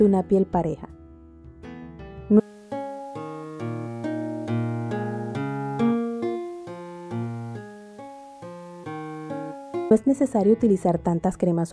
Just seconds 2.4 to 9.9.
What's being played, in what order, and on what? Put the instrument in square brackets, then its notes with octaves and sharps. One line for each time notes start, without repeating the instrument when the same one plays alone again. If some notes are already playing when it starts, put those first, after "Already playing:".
Already playing: [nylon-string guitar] G#3
C#4
D#3
A#2
D#4
A#2
G#3
C#3
A#3
F4
F3
A#2
G#3
C#4
F3
D#3
C#4
F4